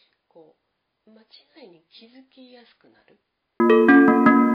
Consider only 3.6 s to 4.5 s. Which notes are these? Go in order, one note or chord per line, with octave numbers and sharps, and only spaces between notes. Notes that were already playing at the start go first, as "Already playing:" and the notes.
Already playing: A#3 F4
A4
C#4
A#3
A#3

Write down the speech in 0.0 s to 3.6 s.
こう間違いに気づきやすくなる